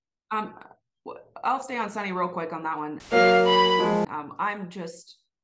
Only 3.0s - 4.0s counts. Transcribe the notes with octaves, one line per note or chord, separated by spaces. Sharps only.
F#3 A#3 F5
B5
F3 G#3